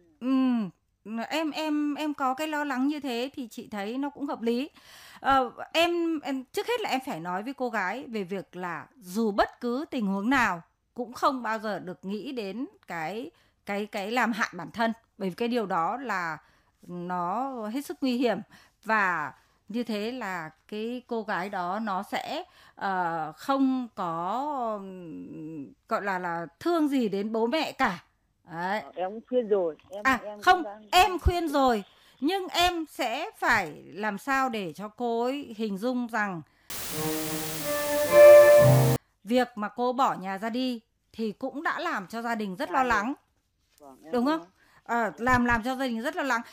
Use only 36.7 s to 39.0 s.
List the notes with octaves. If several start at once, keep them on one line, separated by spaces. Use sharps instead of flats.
D#3
D4
F4 A4 C5 D5
D#2 C3